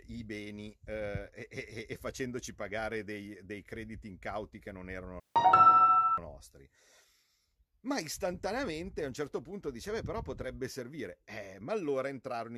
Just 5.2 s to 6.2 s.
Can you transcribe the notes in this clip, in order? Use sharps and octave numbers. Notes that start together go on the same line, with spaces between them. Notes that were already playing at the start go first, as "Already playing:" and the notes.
A#5
F#5
E6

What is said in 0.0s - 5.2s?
i beni eh, e, e, e, facendoci pagare dei, dei crediti incauti che non erano